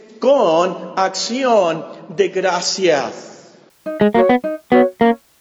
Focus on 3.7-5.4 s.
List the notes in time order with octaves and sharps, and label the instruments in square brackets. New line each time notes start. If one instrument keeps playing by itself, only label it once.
[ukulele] D#4
[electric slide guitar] G#3
[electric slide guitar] A#3 [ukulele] F#4 C#5
[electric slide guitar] B3
[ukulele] D#4
[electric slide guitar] B3 [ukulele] F#4 C#5
[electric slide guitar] A#3 [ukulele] C#4